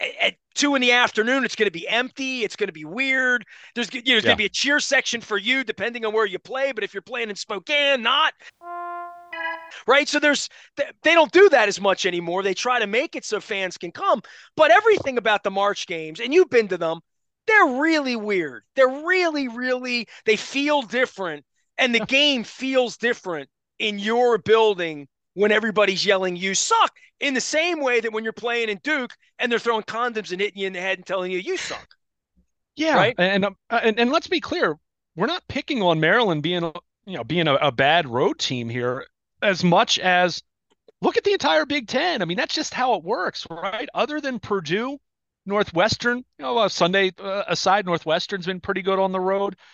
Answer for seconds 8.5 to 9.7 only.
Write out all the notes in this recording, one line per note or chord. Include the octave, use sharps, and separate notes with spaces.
F4
E4 G#5 B5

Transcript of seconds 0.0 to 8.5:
at two in the afternoon, it's going to be empty. It's going to be weird. There's, you know, there's yeah. going to be a cheer section for you depending on where you play. But if you're playing in Spokane, not